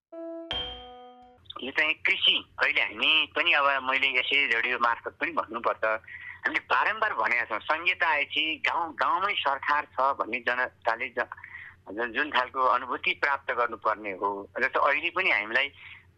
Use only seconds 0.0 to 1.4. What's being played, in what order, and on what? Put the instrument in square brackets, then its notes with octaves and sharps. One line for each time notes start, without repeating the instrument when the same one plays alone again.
[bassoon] E4
[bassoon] B3 [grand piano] G7